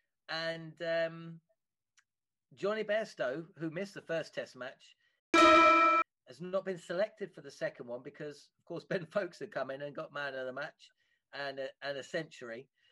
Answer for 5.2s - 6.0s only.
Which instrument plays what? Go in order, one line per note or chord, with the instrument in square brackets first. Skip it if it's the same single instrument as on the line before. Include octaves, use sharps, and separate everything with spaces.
[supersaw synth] E4 D#5 [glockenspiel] E6 D7